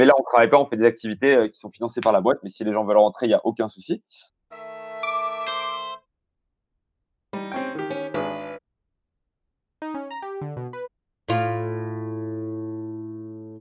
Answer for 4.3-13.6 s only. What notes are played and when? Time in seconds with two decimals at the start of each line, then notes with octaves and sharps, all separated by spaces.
4.51 D#3 A3 E5
5.03 D6
5.48 C5
7.33 G3 D#4
7.52 C4 C#4 G5
7.75 D#3 G4
7.90 C#4
8.14 G#1 D4 G#4 B4
9.82 D#4
9.94 C#4
10.11 A#5
10.22 G4
10.41 D3
10.56 B2
10.73 B4
11.29 A2 F4